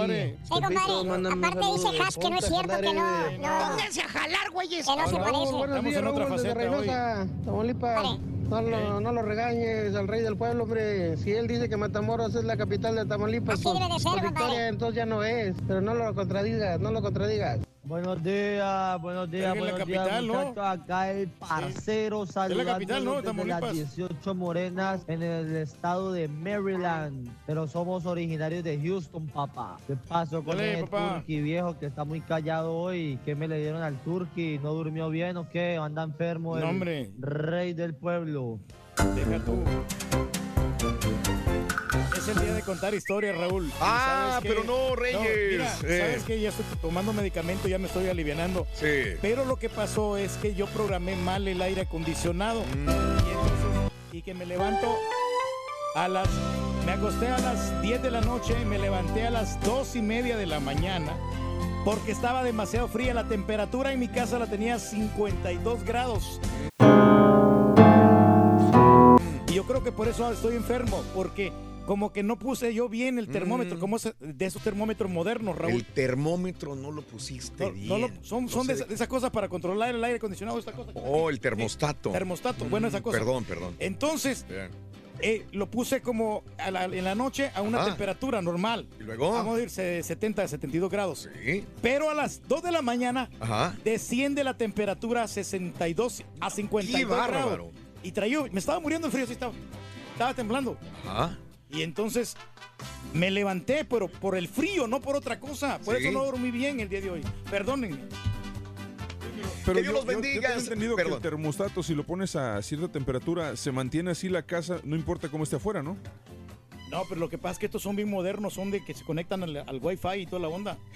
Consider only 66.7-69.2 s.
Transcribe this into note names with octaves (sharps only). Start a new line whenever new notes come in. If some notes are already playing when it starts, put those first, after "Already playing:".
D2 C3 G#3 D4
G#2 F3 A3
E2 B2 B3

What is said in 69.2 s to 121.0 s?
Mm. Y yo creo que por eso estoy enfermo, porque como que no puse yo bien el termómetro, como es de esos termómetros modernos, Raúl. Mm. El termómetro no lo pusiste No, bien. no lo- son son de, esa- de esas cosas para controlar el aire acondicionado, esta cosa. Oh, el termostato. Termostato, bueno, esa Mm, cosa. Perdón, perdón. Entonces, eh, lo puse como a la- en la noche a una temperatura normal. ¿Y luego? Vamos a decir de 70 a 72 grados. Sí. Pero a las 2 de la mañana Ajá. desciende la temperatura a 62 a 52 ¡Qué bárbaro! grados. Y traía, me estaba muriendo de frío, sí estaba. Estaba temblando. Ajá. Y entonces me levanté, pero por el frío, no por otra cosa. Por Sí. eso no dormí bien el día de hoy. Perdónenme. Pero Que Dios yo, los yo- yo bendiga. tengo entendido que el termostato, si lo pones a cierta temperatura, se mantiene así la casa, no importa cómo esté afuera, ¿no? No, pero lo que pasa es que estos son bien modernos, son de que se conectan al, al Wi-Fi y toda la onda.